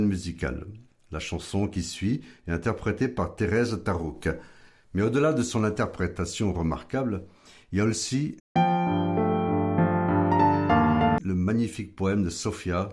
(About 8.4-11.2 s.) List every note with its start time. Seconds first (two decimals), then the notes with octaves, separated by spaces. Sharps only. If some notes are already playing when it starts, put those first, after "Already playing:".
8.56 F3 G5
8.86 G2
9.17 A3
9.48 G2
9.78 F3
10.08 G2
10.31 A#5
10.39 D3 A5
10.69 D#2 F5
11.01 A3 F5